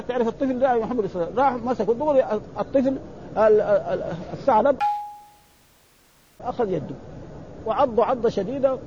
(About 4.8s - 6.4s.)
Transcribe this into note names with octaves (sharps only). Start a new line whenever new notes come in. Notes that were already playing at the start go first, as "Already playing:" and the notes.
G#5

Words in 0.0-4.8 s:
تعرف الطفل لا محمد راح مسك دغري الطفل الثعلب